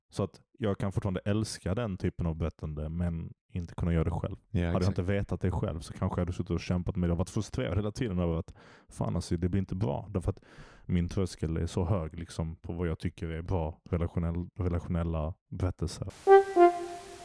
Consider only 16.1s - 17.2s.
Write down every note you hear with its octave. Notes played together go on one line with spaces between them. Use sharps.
G4
F4